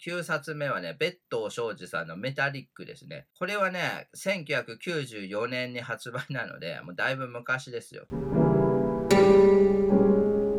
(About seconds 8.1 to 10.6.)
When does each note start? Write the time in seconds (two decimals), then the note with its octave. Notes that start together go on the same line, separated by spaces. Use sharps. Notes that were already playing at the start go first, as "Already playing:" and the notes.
Already playing: C#3 E3 G3 A#3
8.32 C#3 E3 G3 A#3 E4
9.11 G3 G#3 C#4 G4
9.89 G#3 C#4 G4